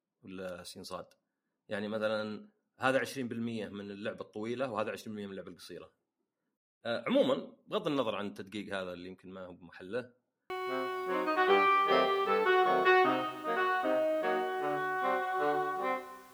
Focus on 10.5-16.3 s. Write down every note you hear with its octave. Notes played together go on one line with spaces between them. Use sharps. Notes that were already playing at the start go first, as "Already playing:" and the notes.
Already playing: F#4
C3
F#3 C4 D#4
D#4
F#4
G2 G4
D#3 F#3 A3 C4 G4
G2 A4
F#4
D#3 F#3 A3 C4 F#4
F#4
C3 D#4
F#3 A#3 D#4
F#4
C3 D#4
F#3 A#3 D#4 F#4
D3
G3 C4
D3
G3 C4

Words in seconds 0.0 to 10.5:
ولا سين صاد؟ يعني مثلا هذا 20% من اللعبة الطويلة وهذا 20% من اللعبة القصيرة. آه عموما بغض النظر عن التدقيق هذا اللي يمكن ما هو بمحله